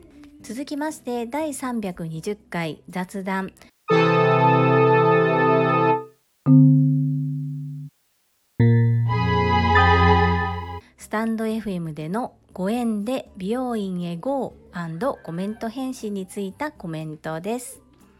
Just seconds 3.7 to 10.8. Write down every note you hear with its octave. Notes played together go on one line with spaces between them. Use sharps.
C3 E3 A4 A5 D#6
D3 C4
A#2 A#3
F2 G#4 B5
G5 D#6 A6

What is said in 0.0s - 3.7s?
続きまして第320回雑談